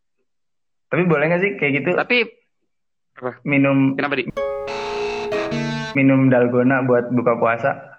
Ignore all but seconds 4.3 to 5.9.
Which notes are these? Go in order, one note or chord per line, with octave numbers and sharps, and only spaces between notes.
G#4 C#5
A#2 A4
B1 C3 E4 G#4 D#5
D3 A3 A#3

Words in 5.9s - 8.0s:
minum dalgona buat buka puasa?